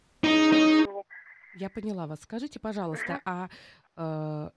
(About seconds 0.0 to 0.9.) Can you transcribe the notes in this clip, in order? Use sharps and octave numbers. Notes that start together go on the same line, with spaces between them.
C#4 D#4 G#4 C#5
D#4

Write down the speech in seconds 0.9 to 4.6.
мне. Я поняла вас. Скажите, пожалуйста, а э,